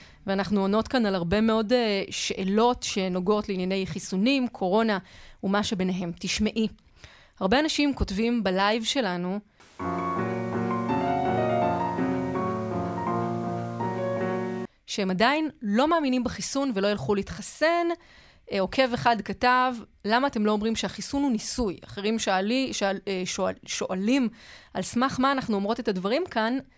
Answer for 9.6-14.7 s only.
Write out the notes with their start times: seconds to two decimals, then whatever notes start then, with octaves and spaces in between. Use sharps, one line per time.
9.79 F#2 F3 C#6
9.98 C#6
10.16 A#2 F#3
10.53 A#2 F#3
10.71 C6
10.89 F2 C#3 F#3 A5
11.01 F5
11.08 F#5
11.25 A#2 F#3 F#5
11.37 D#5
11.49 F5
11.62 F#2 F3 A5
11.80 A#5
11.98 F2 C3 F#3
12.35 A2 F#3 C#6
12.71 F#2 F3
12.97 A#5
13.07 A#2 F3 C6
13.44 A#2 F3
13.80 A#2 F#3 A#5
13.98 C#5
14.16 A#2 F#3 C#5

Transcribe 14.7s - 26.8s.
שהם עדיין לא מאמינים בחיסון ולא ילכו להתחסן. עוקב אחד כתב, למה אתם לא אומרים שהחיסון הוא ניסוי? אחרים שאלי, שאל, שואל, שואלים על סמך מה אנחנו אומרות את הדברים כאן,